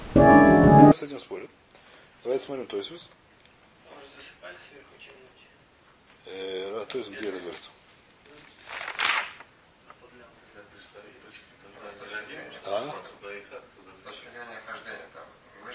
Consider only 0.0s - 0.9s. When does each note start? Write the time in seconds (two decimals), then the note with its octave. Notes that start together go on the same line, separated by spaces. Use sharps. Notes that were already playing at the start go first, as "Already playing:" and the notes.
0.16 A#3 C#4 E4 G#4 C#5 D5
0.29 E3 G#3 D4 E4
0.45 E3 F#3 F#4
0.63 D3 G3 A3 F#4 G#4
0.78 B3 C#4 D4 G4 D#5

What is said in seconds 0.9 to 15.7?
Кто с этим спорит? Давайте смотрим Тойсус. Может, засыпали сверху чем-нибудь. Э, а Тойсус где это говорит? Как представить точки, там холодильник, А?